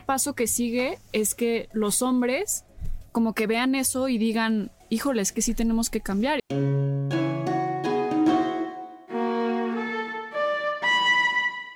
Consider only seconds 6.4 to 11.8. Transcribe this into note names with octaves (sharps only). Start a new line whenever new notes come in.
C#3
E3 C#5 G#5
F#4
B3 G#4 D#5 G#5
D#4
E4 F#4 C5
A#3 F#4
A4
D5
B5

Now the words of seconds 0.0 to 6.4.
paso que sigue es que los hombres como que vean eso y digan, híjole, es que sí tenemos que cambiar.